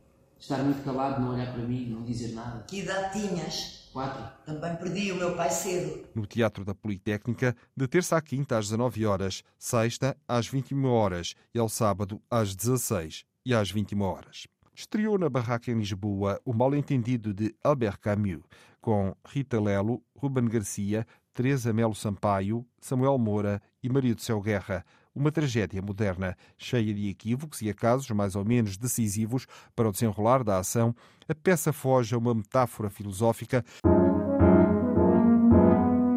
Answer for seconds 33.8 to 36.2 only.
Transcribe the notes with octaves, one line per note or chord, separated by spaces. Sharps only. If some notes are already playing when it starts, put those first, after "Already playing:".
F#2 F3 G#3 D#4
C#4
D#4
C#4
F#2 F3 G#3 C#4
D#4
G#3
B3
F#2 F3 G#3 A#3
A#3
F#2 F3 G#3 B3